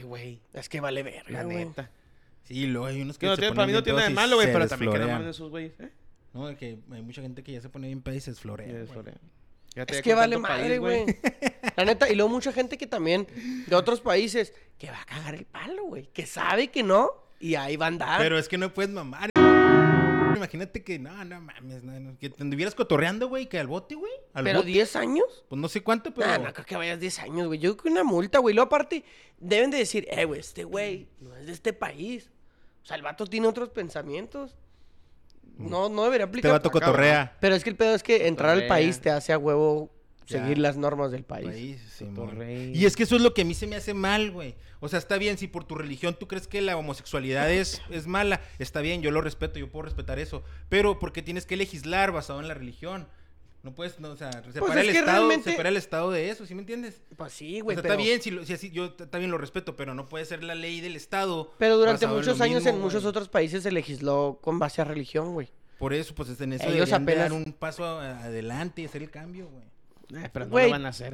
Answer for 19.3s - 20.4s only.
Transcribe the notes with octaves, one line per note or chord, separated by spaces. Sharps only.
F2 D#4 F#4
C3 D#3
F2
C3 D#3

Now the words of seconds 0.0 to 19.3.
Güey, Es que vale verga, la güey. neta. Sí, luego hay unos que no se ponen para mí no tiene nada de y malo, güey, pero también que no desflorean. mames esos güeyes, ¿eh? No, que hay mucha gente que ya se pone bien pedo y se desflorea. Y desflorea. Es que vale madre, güey. La neta, y luego mucha gente que también, de otros países, que va a cagar el palo, güey. Que sabe que no, y ahí va a andar. Pero es que no puedes mamar.